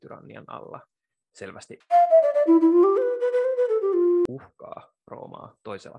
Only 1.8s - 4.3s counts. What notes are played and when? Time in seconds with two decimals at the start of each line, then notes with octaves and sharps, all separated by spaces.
1.91 F5
2.10 E5
2.22 D5
2.34 D5
2.46 E4
2.61 E4
2.72 F4
2.83 G4
2.96 C5
3.01 B4
3.20 B4
3.32 B4
3.44 C5
3.56 B4
3.69 A4
3.81 G4
3.93 F4